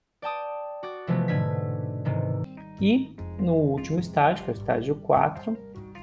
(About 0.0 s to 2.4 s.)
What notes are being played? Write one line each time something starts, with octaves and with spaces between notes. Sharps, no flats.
D5 G5 A5 D#6
F#4 D6 A6
C3 E3 F3 G#3 A3 B3
G#2 B2 D3 A3 G#6 B6
G#2 C3 D#3 E3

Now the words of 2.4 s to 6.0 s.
E no último estágio, que é o estágio 4,